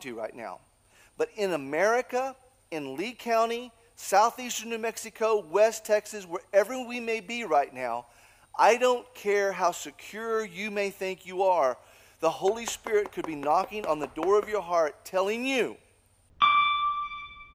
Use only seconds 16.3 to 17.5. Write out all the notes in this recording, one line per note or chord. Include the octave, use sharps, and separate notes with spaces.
D6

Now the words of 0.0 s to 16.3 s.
to right now. But in America, in Lea County, southeastern New Mexico, West Texas, wherever we may be right now, I don't care how secure you may think you are, The Holy Spirit could be knocking on the door of your heart, telling you,